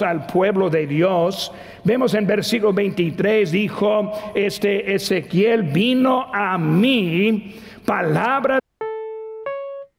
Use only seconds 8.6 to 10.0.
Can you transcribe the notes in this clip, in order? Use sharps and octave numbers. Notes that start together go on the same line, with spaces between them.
A4
C#5